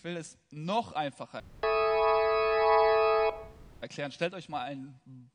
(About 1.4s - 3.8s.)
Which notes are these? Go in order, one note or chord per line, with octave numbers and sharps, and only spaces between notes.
A4 E5 G#5 B5 C#6 D#6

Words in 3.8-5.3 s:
erklären. Stellt euch mal einen